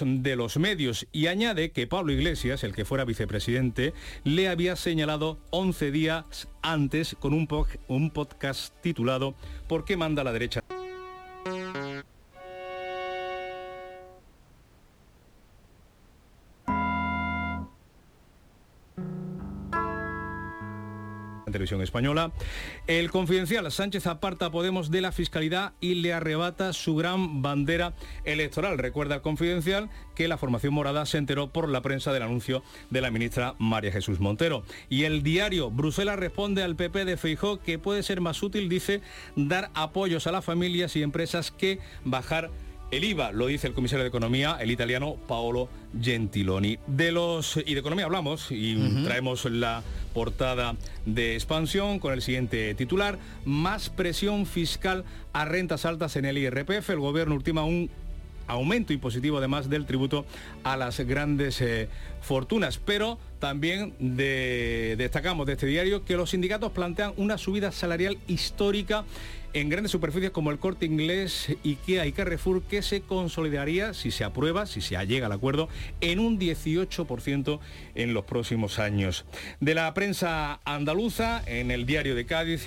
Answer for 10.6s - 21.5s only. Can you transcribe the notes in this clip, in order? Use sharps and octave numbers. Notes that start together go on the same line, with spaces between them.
F#4
F#3
C#3
F#4 C#5
E2 G#3 C4 F5 B5
D#3 F#3
G1 D2 G2
A3 E4
G#2